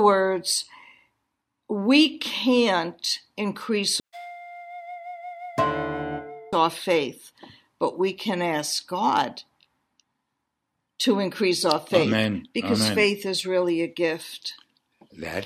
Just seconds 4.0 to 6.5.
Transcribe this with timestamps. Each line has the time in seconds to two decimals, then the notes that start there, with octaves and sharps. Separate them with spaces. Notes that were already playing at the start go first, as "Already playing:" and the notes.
4.13 F5
5.58 D#2 D3 E4 D5 E5 C6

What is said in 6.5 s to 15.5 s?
our faith, but we can ask God to increase our faith. Amen. Because Amen. faith is really a gift. That